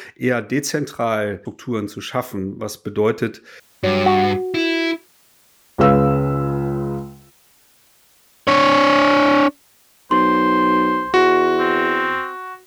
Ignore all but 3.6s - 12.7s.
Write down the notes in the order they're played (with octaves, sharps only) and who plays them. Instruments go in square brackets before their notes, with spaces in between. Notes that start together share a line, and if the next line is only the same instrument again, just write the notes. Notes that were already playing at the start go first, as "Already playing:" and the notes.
[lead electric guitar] G2 [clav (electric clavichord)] F#3
[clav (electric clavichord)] F#4
[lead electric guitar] E4
[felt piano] C#2 C#3 G#3 B4 F5 E6
[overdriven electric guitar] D4 C#5
[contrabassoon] B1 [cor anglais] C5 [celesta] C6
[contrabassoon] E2 [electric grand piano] F#4
[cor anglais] C4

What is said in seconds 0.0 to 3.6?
eher dezentral Strukturen zu schaffen, was bedeutet,